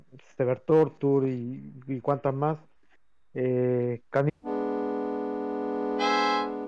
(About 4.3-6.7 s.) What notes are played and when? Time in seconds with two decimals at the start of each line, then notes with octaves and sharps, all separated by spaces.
4.45 G#3 B3 D4
5.99 C5 E5 G#5